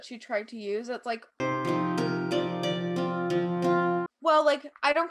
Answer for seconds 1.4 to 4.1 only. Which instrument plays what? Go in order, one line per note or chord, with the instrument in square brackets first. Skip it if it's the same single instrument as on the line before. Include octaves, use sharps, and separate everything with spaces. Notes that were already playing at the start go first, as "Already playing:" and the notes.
Already playing: [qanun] C3 C4 D#4 C5
F3 C4 D#4
C3 A#4
F3 C4 D#4 D5
F3 D5
C4 F4
F3
C4 F4